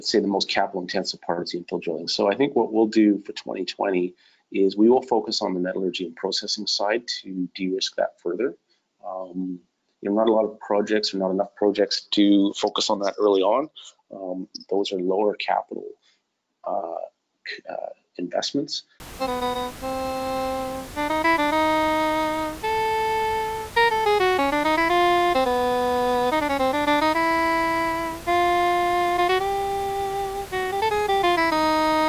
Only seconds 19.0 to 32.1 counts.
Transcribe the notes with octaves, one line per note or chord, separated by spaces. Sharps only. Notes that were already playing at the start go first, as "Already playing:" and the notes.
C4
B3
B3
B3
C4
D4
D#4
E4
D4
D#4
A4
A#4
A4
G#4
F#4
C#4
D4
D#4
E4
F4
C4
B3
D#4
D4
C#4
C4
D4
D4
D#4
E4
F4
F4
F#4
G4
F#4
G4
A4
G#4
G4
F4
E4
D#4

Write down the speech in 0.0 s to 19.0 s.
say the most capital intensive part is the infill drilling. So I think what we'll do for 2020 is we will focus on the metallurgy and processing side to de-risk that further. Um, you know, not a lot of projects or not enough projects to focus on that early on. Um, those are lower capital uh, uh, investments,